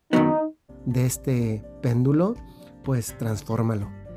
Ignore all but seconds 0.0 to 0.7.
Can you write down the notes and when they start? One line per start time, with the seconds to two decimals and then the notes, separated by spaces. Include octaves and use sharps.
0.13 F#2 D#3 F#3 B3 D#4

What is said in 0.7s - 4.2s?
de este péndulo, pues transfórmalo.